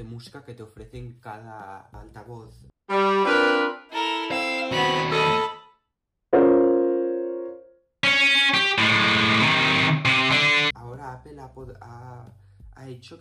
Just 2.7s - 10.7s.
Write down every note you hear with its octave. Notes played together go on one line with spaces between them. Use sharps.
G3
C4 D4 F4 A#4 B4
E4 A4 A#4
C4 F5 E6
D#2 B3 F#4 C#5 B5
A4 D#5 A5 B5
C#4 F4 A#4 C5 C#5
C#4 C#5
G4
A2 G#3
C3 D#3
C3
D3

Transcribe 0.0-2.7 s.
música que te ofrecen cada altavoz.